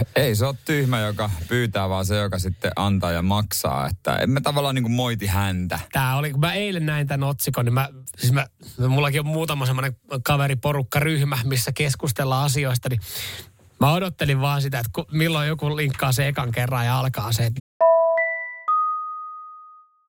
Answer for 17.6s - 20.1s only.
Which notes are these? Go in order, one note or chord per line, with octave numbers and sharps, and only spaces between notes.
E5 B5
B6
D#6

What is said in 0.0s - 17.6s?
Ei se ole tyhmä, joka pyytää, vaan se, joka sitten antaa ja maksaa. Että emme tavallaan niin kuin moiti häntä. Tää oli, kun mä eilen näin tämän otsikon, niin mä, siis mä, mullakin on muutama semmoinen kaveriporukka ryhmä, missä keskustellaan asioista, niin mä odottelin vaan sitä, että milloin joku linkkaa se ekan kerran ja alkaa se, että